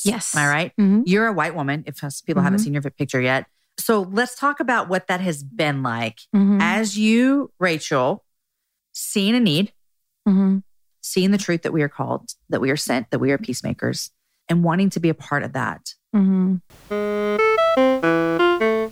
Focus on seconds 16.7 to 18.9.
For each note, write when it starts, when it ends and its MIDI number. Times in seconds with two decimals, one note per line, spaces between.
16.91 17.34 56
17.39 17.56 69
17.58 17.74 76
17.77 17.95 60
18.03 18.38 52
18.39 18.55 65
18.61 18.84 57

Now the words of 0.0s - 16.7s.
Yes. Am I right? Mhm. You're a white woman, if people haven't Mhm. seen your picture yet. So let's talk about what that has been like Mhm. as you, Rachel, seeing a need, Mhm. Seeing the truth that we are called, that we are sent, that we are peacemakers, and wanting to be a part of that Mhm.